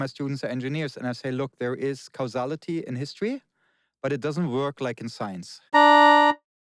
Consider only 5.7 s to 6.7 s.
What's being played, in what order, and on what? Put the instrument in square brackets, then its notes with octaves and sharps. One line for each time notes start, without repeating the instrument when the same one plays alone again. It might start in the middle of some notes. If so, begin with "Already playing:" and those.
[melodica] D4 A#5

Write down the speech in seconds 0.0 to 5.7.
my students are engineers, and I say, look, there is causality in history, but it doesn't work like in science.